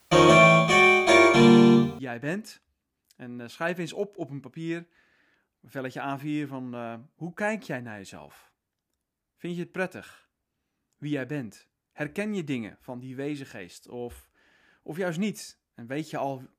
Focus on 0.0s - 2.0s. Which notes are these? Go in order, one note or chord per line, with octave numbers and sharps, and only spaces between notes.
D#3 F3 C4 C#4 D#4
A2 E3 C#4 D5 G5
G#3 F#4 D5 F#5 G5
E4 F4 G4 A#4 C#5 D5
A#2 D3 G3 D4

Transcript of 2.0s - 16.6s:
jij bent. En uh, schrijf eens op op een papier, een velletje A4 van uh, hoe kijk jij naar jezelf? Vind je het prettig? Wie jij bent? Herken je dingen van die wezengeest of, of juist niet? En weet je al